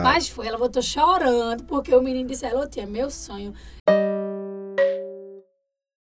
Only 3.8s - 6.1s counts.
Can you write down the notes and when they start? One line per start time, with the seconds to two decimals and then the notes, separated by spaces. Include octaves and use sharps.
3.88 G3 D#5
4.78 C#5